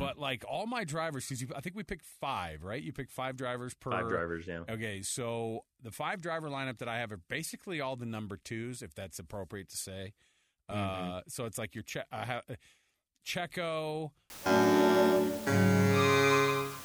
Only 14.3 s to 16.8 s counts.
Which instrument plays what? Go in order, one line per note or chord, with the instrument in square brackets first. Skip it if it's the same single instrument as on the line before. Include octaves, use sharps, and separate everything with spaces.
[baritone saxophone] F#2 [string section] A2 D4
[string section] G#2 F#3 [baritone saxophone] C#3
[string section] C6 D6 D#6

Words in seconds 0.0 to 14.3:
But like all my drivers, because I think we picked five, right? You picked five drivers per five drivers, yeah. Okay, so the five driver lineup that I have are basically all the number twos, if that's appropriate to say. Uh, so it's like your che- I have Checo,